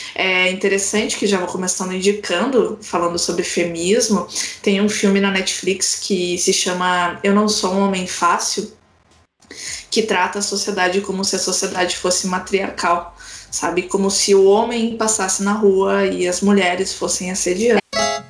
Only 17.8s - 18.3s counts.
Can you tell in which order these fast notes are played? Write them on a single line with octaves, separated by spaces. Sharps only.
C#5 E5 G#4 F5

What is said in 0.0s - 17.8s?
É interessante que já vou começando indicando, falando sobre feminismo, tem um filme na Netflix que se chama Eu Não Sou um Homem Fácil, que trata a sociedade como se a sociedade fosse matriarcal sabe? Como se o homem passasse na rua e as mulheres fossem assediando.